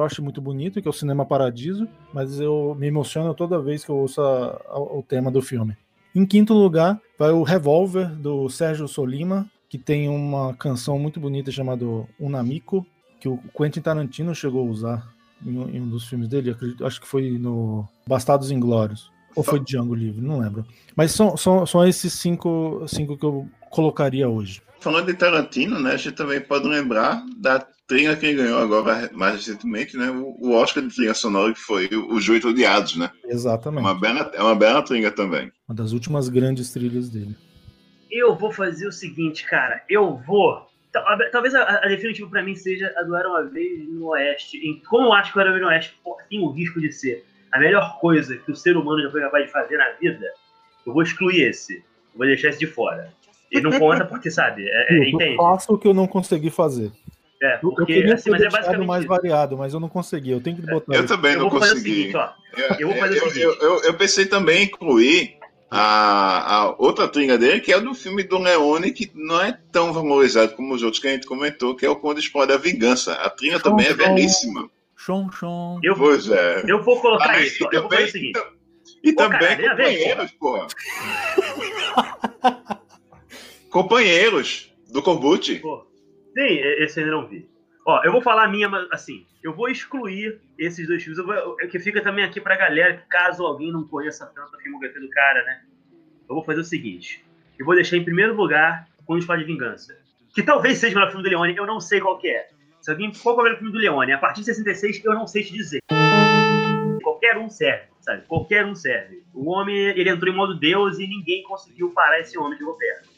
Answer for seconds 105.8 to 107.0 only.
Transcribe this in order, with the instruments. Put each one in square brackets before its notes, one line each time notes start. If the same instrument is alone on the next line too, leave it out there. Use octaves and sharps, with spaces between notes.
[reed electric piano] D#3 [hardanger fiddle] A4
[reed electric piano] G#3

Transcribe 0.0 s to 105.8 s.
ache muito bonito, que é o Cinema Paradiso, mas eu me emociono toda vez que eu ouço a, a, o tema do filme. Em quinto lugar, vai o Revolver, do Sérgio Solima, que tem uma canção muito bonita chamada Unamico, que o Quentin Tarantino chegou a usar em, em um dos filmes dele, acredito, acho que foi no Bastardos Inglórios. Ou foi Django Livre, não lembro. Mas são, são, são esses cinco, cinco que eu colocaria hoje. Falando de Tarantino, né, a gente também pode lembrar da trilha que ele ganhou agora, mais recentemente, né, o Oscar de trilha sonora, que foi Os Oito Odiados, né? Exatamente. Uma bela, é uma bela trilha também. Uma das últimas grandes trilhas dele. Eu vou fazer o seguinte, cara. Eu vou Talvez a, a definitiva para mim seja a do Era Uma Vez no Oeste. Em, como eu acho que o Era Uma Vez no Oeste tem o risco de ser a melhor coisa que o ser humano já foi capaz de fazer na vida, eu vou excluir esse. vou deixar esse de fora. Ele não conta porque, sabe, é, é, entende? Eu faço o que eu não consegui fazer. É, porque, eu queria assim, mas é basicamente mais variado, mas eu não consegui. Eu tenho que botar. Eu também não consegui. eu vou fazer o seguinte. Eu, eu, eu pensei também em incluir a, a, outra trilha dele, que é do filme do Leone, que não é tão valorizado como os outros que a gente comentou, que é o Quando Explode a Vingança. A trilha chon, também é belíssima. Chon, chon. Eu, pois é. Eu vou colocar ah, isso. Eu vou fazer o seguinte. E, Pô, também cara, companheiros, porra. companheiros do Corbucci. Pô, sim, esse ainda não vi. Ó, eu vou falar a minha, assim, eu vou excluir esses dois filmes. Eu vou, que fica também aqui pra galera, caso alguém não conheça tanto a filmografia do cara, né? Eu vou fazer o seguinte: eu vou deixar em primeiro lugar Quando Fala de Vingança. Que talvez seja o melhor filme do Leone, eu não sei qual que é. Se alguém qual é o melhor filme do Leone, a partir de 66 eu não sei te dizer.